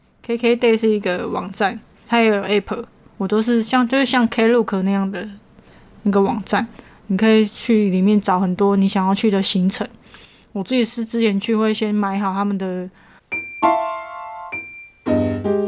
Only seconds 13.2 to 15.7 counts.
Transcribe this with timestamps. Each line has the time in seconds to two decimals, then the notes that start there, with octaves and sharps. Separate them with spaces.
13.32 D7
13.62 E5 F5 A5 C6 C#6
14.52 D7
15.06 E2 G2 D#5
15.44 G#3 G4